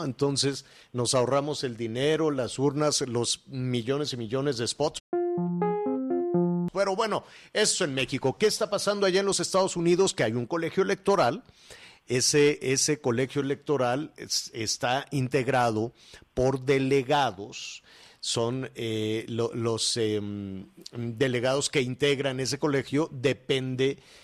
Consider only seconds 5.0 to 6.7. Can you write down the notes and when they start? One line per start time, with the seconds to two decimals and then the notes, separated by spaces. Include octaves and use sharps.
5.13 F4
5.38 F3
5.62 G#4
5.86 C4
6.10 F4
6.34 F3